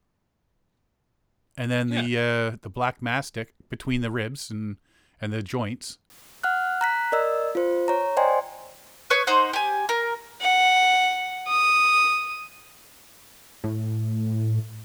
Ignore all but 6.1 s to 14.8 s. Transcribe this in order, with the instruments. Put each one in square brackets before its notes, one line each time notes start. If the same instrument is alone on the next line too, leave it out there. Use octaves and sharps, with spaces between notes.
[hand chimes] F#5 F6 F#6
A#5 F#6 B6
A#4 D5 D#5 E6
F4 C5
C#5 A#5
C5 D5 D#5 G5 G#5 C6
[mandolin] B4 C#5 C#6 D#6
D#4 C5 F#5
G4 G#5
A#4
[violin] F#5
D#6
[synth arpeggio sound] A2